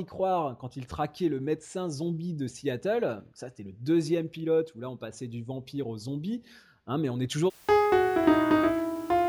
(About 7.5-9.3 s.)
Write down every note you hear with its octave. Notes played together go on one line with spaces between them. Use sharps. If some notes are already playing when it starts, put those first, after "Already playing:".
G#4
F#4
E4
D#4
D#4
E4
F4